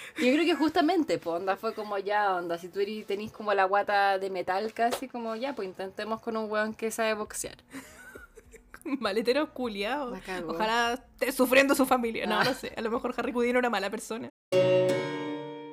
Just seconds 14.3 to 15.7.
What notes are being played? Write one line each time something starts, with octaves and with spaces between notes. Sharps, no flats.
C3 D#3 F#3 C#5
D3 A#4